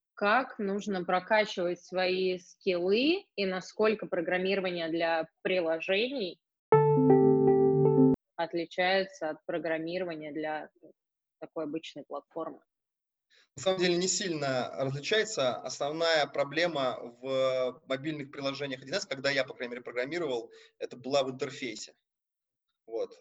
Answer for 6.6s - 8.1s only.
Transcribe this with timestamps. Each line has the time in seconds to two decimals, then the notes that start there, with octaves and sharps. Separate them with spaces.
6.72 D3 A4
6.97 C4
7.10 G4
7.22 A3
7.47 D2 G4
7.73 D3
7.85 A4
7.98 C4